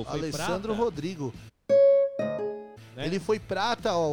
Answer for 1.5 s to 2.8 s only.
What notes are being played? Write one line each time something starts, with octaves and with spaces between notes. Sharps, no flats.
C#5
D2 D#5
G#4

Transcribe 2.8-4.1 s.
né? Ele foi prata, ó.